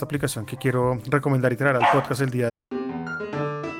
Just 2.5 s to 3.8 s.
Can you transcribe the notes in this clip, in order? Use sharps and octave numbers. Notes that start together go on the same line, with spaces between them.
C3
E2
F6
G#3
D3
E4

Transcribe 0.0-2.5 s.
aplicación que quiero recomendar y traer al podcast el día